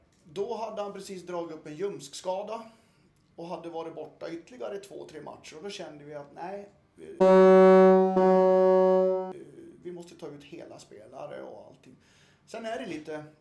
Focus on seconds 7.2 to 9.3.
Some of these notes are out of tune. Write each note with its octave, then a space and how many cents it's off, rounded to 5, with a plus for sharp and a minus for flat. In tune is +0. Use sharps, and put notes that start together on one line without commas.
F#3 +30
F#3 +15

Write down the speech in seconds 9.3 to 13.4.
vi måste ta ut hela spelare och allting. Sen är det lite,